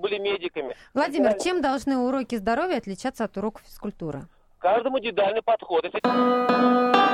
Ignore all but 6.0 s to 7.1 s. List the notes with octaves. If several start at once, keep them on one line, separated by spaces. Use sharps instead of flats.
B3
B3
G4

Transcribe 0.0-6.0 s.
были медиками. Владимир, чем должны уроки здоровья отличаться от уроков физкультуры? Каждому индивидуальный подход. Если